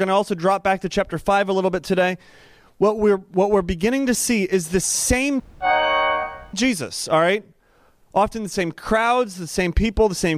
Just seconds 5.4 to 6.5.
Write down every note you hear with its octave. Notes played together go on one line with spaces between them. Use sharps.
A#3 D#4 C#5 F#5 G5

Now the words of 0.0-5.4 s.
going to also drop back to chapter 5 a little bit today, what we're, what we're beginning to see is the same